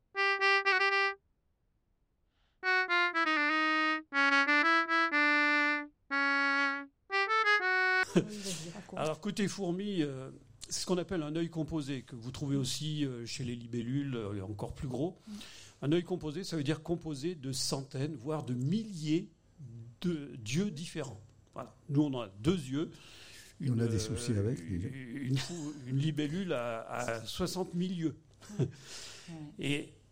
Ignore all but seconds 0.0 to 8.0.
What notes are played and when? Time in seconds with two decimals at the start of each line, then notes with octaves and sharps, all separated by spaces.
0.17 G4
0.41 G4
0.66 G4
0.73 F#4
0.80 G4
0.91 G4
2.64 F#4
2.90 F4
3.15 E4
3.26 D#4
3.37 D4
3.50 D#4
4.14 C#4
4.31 C#4
4.47 D4
4.63 E4
4.89 E4
5.12 D4
6.12 C#4
7.12 G4
7.29 A4
7.45 G#4
7.62 F#4